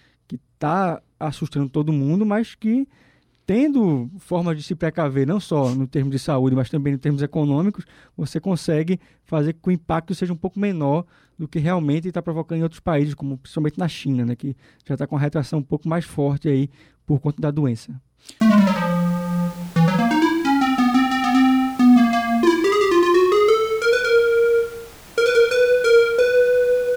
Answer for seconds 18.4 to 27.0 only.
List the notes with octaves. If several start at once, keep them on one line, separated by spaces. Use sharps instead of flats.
A3
G#3
G3
F#3
F3
E3
F#3
A#3
D#4
E4
C#4
C4
B3
C4
C4
B3
C4
B3
A#3
A#3
F4
E4
G4
G#4
G4
F4
F4
F#4
G#4
A4
A#4
B4
A#4
A#4
B4
A#4
B4
A#4
B4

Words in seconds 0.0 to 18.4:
que está assustando todo mundo, mas que tendo formas de se precaver, não só no termo de saúde, mas também em termos econômicos, você consegue fazer com que o impacto seja um pouco menor do que realmente está provocando em outros países, como principalmente na China, né, que já está com uma retração um pouco mais forte aí por conta da doença.